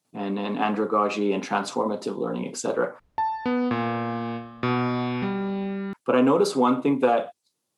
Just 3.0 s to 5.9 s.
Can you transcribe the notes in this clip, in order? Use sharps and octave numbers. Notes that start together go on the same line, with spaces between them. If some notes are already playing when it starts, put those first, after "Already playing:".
A5
B3
A#2
B2
G3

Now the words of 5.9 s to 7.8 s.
But I noticed one thing that